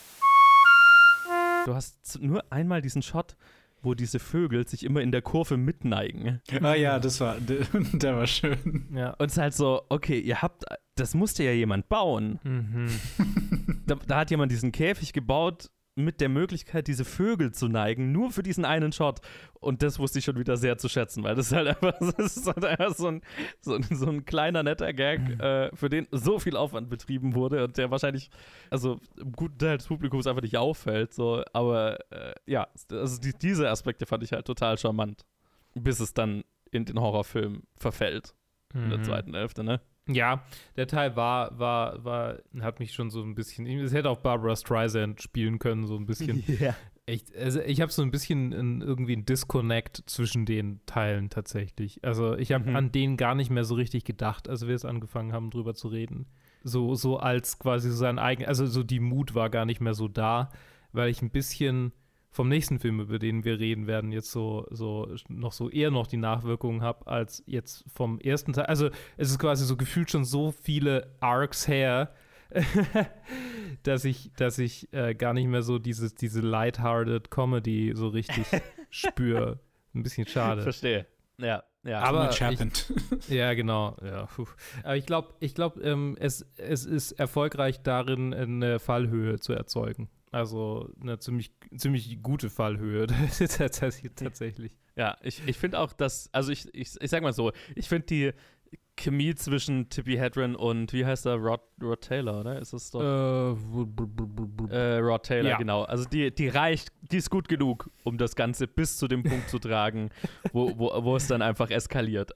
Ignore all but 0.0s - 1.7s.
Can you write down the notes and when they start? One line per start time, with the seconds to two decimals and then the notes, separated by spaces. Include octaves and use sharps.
0.23 C#6
0.65 F6
1.28 F4